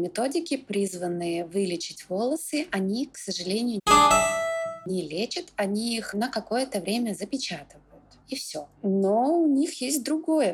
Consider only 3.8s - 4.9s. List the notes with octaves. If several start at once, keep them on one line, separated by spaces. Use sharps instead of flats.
D4 G#4
E5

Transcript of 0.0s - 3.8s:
методики, призванные вылечить волосы, они, к сожалению,